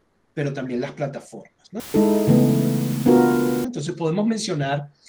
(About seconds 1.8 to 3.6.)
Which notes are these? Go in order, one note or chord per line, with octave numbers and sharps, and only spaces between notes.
G#3 D#4 E4 A4
C#3 E3 A3 B3
B3 D4 F4 F#4 A#4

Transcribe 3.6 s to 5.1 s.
Entonces podemos mencionar